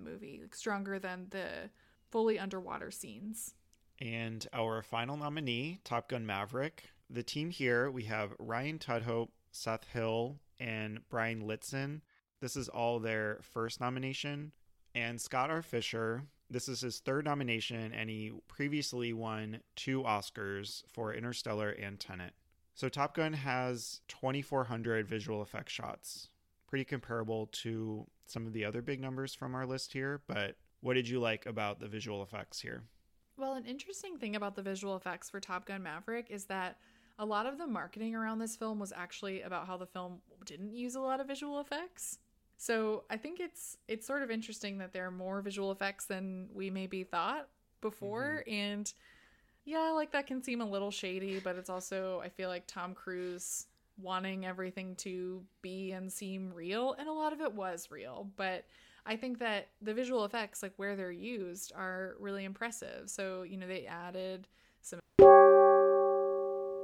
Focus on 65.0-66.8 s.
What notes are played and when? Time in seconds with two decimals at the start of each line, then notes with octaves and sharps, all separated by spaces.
65.19 G4 C#5